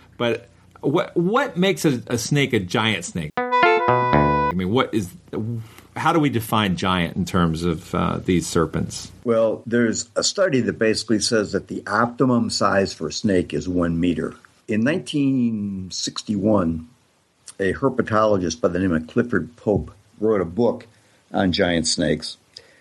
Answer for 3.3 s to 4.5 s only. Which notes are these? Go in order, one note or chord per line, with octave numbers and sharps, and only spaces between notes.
B3
B4
F4 A4
B4
B2
D2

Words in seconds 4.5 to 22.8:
I mean, what is how do we define giant in terms of uh, these serpents? Well, there's a study that basically says that the optimum size for a snake is one meter. In 1961, a herpetologist by the name of Clifford Pope wrote a book on giant snakes.